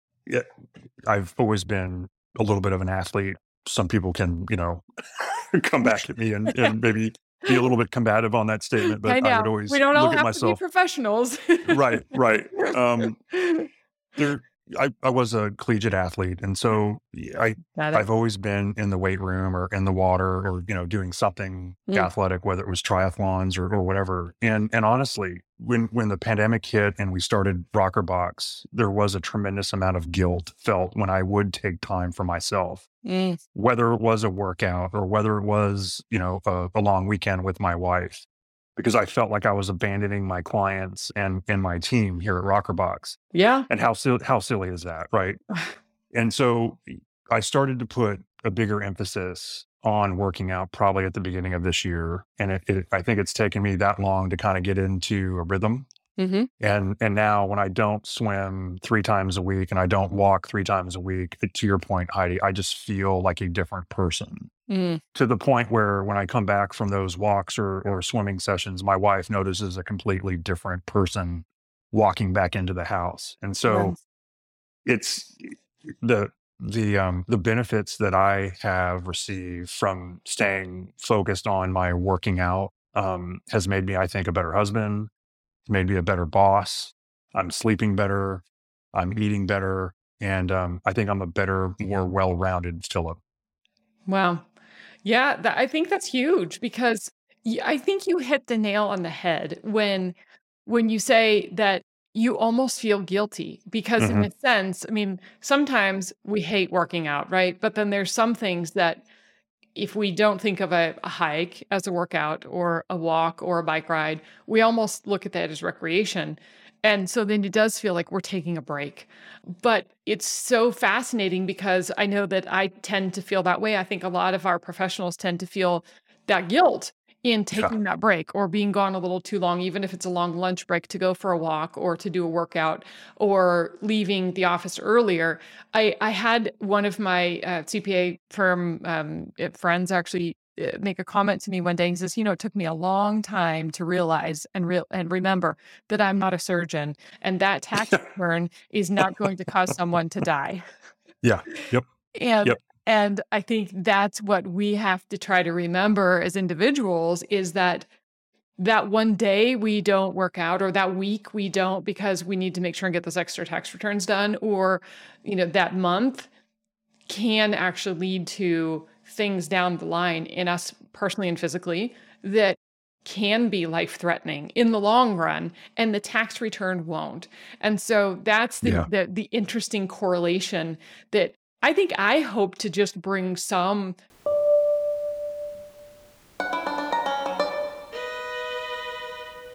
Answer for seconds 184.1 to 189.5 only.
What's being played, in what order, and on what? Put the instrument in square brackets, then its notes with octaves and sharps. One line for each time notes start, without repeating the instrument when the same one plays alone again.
[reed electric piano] D5
[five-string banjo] F#5
E4
D4
D4
A#5
C#4
F#3
D5
[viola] B4 D#5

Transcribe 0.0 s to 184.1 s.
Yeah. I've always been a little bit of an athlete. Some people can, you know, come back at me and, and maybe be a little bit combative on that statement, but I, I would always we don't all look have at myself. To be professionals, right? Right. Um, there, I, I was a collegiate athlete, and so I I've always been in the weight room or in the water or you know doing something mm. athletic, whether it was triathlons or, or whatever. And and honestly, when when the pandemic hit and we started Rockerbox, there was a tremendous amount of guilt felt when I would take time for myself, mm. whether it was a workout or whether it was you know a, a long weekend with my wife. Because I felt like I was abandoning my clients and and my team here at Rockerbox. Yeah. And how silly how silly is that, right? and so I started to put a bigger emphasis on working out probably at the beginning of this year, and it, it, I think it's taken me that long to kind of get into a rhythm. Mm-hmm. And and now when I don't swim three times a week and I don't walk three times a week, to your point, Heidi, I just feel like a different person. Mm. To the point where when I come back from those walks or, or swimming sessions, my wife notices a completely different person walking back into the house. And so Yes. it's the the um the benefits that I have received from staying focused on my working out um has made me, I think, a better husband, made me a better boss. I'm sleeping better, I'm eating better, and um I think I'm a better, more well-rounded Philip. Wow. Yeah, that, I think that's huge because y- I think you hit the nail on the head when when you say that you almost feel guilty because in Mhm. a sense, I mean, sometimes we hate working out, right? But then there's some things that if we don't think of a, a hike as a workout or a walk or a bike ride, we almost look at that as recreation. And so then it does feel like we're taking a break. But it's so fascinating because I know that I tend to feel that way. I think a lot of our professionals tend to feel that guilt in taking that break or being gone a little too long, even if it's a long lunch break to go for a walk or to do a workout or leaving the office earlier. I, I had one of my uh, CPA firm um, uh, friends actually uh, make a comment to me one day. He says, "You know, it took me a long time to realize and real and remember that I'm not a surgeon, and that tax return is not going to cause someone to die." Yeah. Yep. And Yep. And I think that's what we have to try to remember as individuals is that that one day we don't work out or that week we don't because we need to make sure and get those extra tax returns done or you know that month can actually lead to things down the line in us personally and physically that can be life threatening in the long run and the tax return won't and so that's the, Yeah. the the interesting correlation that i think i hope to just bring some